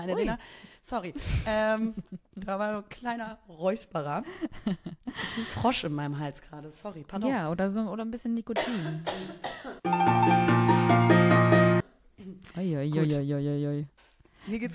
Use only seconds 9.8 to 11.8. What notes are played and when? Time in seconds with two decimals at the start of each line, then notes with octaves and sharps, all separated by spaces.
9.85 F3 G5
9.93 A5
10.00 G5
10.06 A#2 A5
10.15 G5
10.22 A5
10.27 F3 G5
10.48 A#2
10.68 F3 A#5
10.89 A#2 F5
11.10 F3 D#5
11.31 A#2 D#5
11.52 F3 D#5